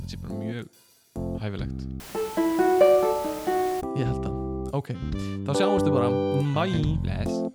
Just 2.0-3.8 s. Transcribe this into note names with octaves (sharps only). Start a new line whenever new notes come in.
A4
E4
F#4
D5
A4
D#4
F#4